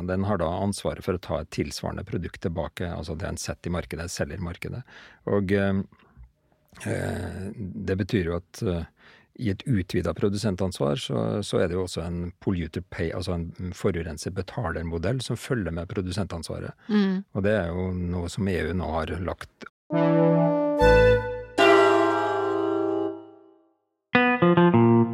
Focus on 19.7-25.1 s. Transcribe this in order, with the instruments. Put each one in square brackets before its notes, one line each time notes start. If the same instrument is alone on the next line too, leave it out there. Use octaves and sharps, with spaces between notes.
[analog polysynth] E3 [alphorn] D4
[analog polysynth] A1 A5 [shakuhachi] B4
[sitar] G#2 E4 G4
[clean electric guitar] B3
F3
F3
A#2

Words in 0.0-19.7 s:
Den har da ansvaret for å ta et tilsvarende produkt tilbake. Altså det en sett i markedet, selger markedet. Og det betyr jo at i et utvida produsentansvar så, så, er det jo også en polluter pay, altså en forurenser betaler-modell som følger med produsentansvaret. Mm. Og det er jo noe som EU nå har lagt